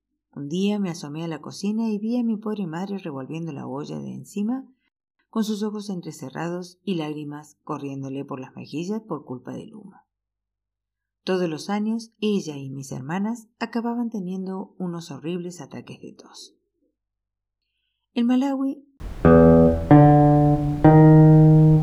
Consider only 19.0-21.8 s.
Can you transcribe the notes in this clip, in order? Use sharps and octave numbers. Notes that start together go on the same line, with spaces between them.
E2
D3
D#3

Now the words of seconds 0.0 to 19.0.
Un día me asomé a la cocina y vi a mi pobre madre revolviendo la olla de encima con sus ojos entrecerrados y lágrimas corriéndole por las mejillas por culpa del humo. Todos los años ella y mis hermanas acababan teniendo unos horribles ataques de tos. En Malawi